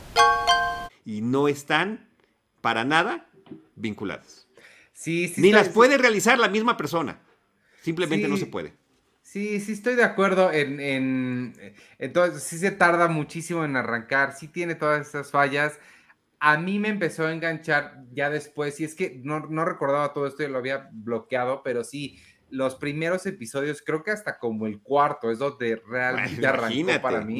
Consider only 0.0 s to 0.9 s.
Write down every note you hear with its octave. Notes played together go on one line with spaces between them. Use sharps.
A#4 F5 G#5 C#6 G6
F5 C6 G6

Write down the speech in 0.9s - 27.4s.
Y no están para nada vinculadas. Sí, Ni las puede realizar la misma persona. Simplemente no se puede. Sí, sí estoy de acuerdo en, entonces sí se tarda muchísimo en arrancar, sí tiene todas esas fallas. A mí me empezó a enganchar ya después, y es que no, no recordaba todo esto y lo había bloqueado, pero sí, los primeros episodios, creo que hasta como el cuarto, es donde realmente arrancó para mí.